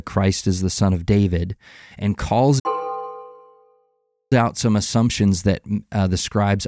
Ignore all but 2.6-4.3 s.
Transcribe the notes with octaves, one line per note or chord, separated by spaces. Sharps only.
A4 B4 G5 C6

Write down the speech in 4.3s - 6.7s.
out some assumptions that uh, the scribes